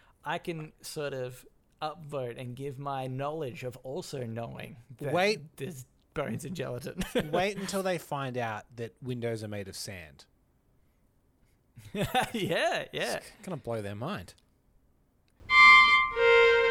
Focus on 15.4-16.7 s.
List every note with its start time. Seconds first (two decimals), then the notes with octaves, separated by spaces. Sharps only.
15.51 C6 D6
16.14 A#4 C5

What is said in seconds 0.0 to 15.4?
I can sort of upvote and give my knowledge of also knowing that Wait. there's bones and gelatin. wait until they find out that windows are made of sand. yeah, yeah. It's gonna blow their mind.